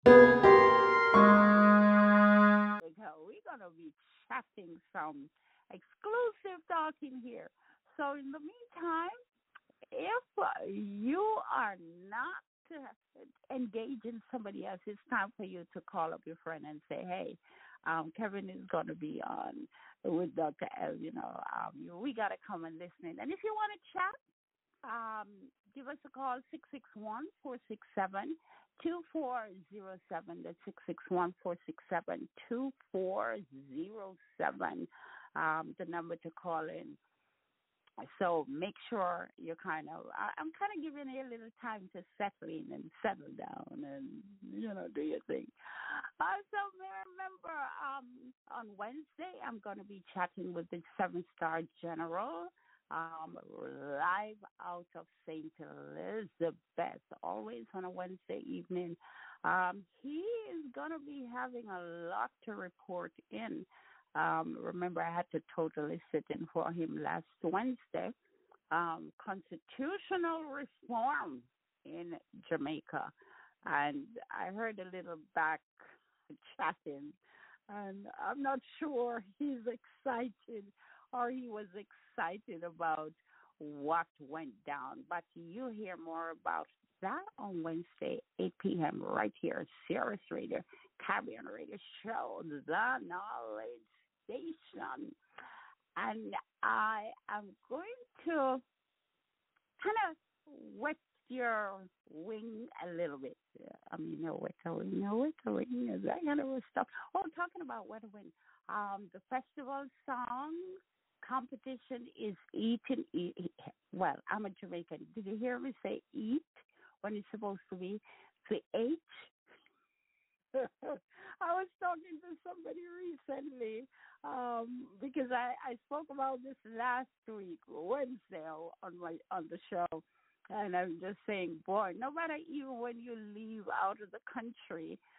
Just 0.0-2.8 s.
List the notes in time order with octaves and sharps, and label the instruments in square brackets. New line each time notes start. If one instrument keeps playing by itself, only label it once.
[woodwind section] C#3 G#4 [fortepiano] B3
[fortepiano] G4 [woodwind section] A#4 C6
[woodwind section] G#3 [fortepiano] C#6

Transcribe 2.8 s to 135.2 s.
because we're going to be chatting some exclusive talking here. So in the meantime, if you are not engage in somebody else, it's time for you to call up your friend and say, hey, um, Kevin is going to be on with Dr. L. You know, um, we got to come and listen. And if you want to chat, um, give us a call, 661-467-2407. That's 661-467-2407, um, the number to call in. So make sure you're kind of, I, I'm kind of giving you a little time to settle in and settle down and, you know, do your thing. Also, remember, um, on Wednesday, I'm going to be chatting with the seven-star general um, live out of St. Elizabeth, always on a Wednesday evening. Um, he is going to be having a lot to report in. Um, remember, I had to totally sit in for him last Wednesday. Um, constitutional reform in Jamaica. And I heard a little back chatting, and I'm not sure he's excited or he was excited about what went down. But you hear more about that on Wednesday, 8 p.m. right here, CRS Radio, Caribbean Radio Show, The Knowledge station. And I am going to kind of wet your wing a little bit. I mean, no wet a wing, no wet a wing, is that kind of stuff. Oh, talking about wet a wing. Um, the festival song competition is eat eat. Well, I'm a Jamaican. Did you hear me say eat when it's supposed to be the H I was talking to somebody recently um, because I, I spoke about this last week, Wednesday, on my on the show, and I'm just saying, boy, no matter even when you leave out of the country